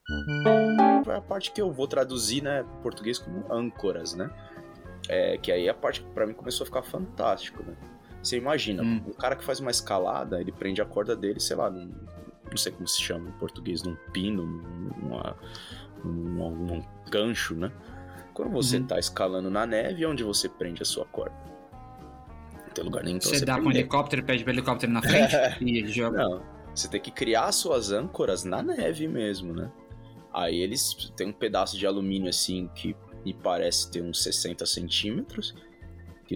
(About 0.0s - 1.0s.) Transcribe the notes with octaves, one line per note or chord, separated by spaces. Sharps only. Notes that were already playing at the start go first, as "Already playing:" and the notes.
D2 F#6
D3 F#6 D7
A3 G#4 E5 F5
C#4 D4 G4 G#5